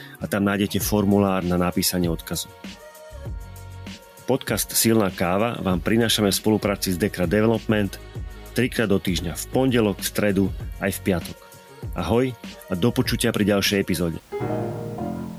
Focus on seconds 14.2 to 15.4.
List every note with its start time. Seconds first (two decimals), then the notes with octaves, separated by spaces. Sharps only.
14.32 G#4
14.40 A#1 G#2 D#3 F#4
14.49 D#4
14.59 F4
14.69 A#1 G#2 D#3
14.98 F1 F2 F3 F4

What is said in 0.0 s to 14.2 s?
a tam nájdete formulár na napísanie odkazu. Podcast Silná káva vám prinášame v spolupráci s Dekra Development trikrát do týždňa v pondelok, v stredu aj v piatok. Ahoj a do počutia pri ďalšej epizóde.